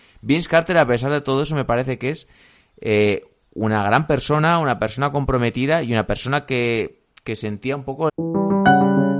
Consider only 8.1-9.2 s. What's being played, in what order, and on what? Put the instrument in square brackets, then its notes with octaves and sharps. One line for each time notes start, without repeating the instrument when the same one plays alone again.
[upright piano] E3
G3
G3
C#3 F#5 F#6
G3
C#3